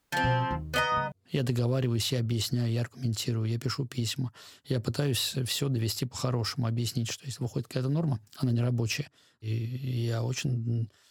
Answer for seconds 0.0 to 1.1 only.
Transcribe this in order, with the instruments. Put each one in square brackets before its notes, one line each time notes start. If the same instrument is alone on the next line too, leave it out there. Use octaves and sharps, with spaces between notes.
[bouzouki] F3 C4
[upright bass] B2
D#2 D#3
[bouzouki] B3 D#5 A#5
[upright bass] C#3 G3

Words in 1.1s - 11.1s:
Я договариваюсь, я объясняю, я аргументирую, я пишу письма. Я пытаюсь все довести по-хорошему, объяснить, что если выходит какая-то норма, она не рабочая. И я очень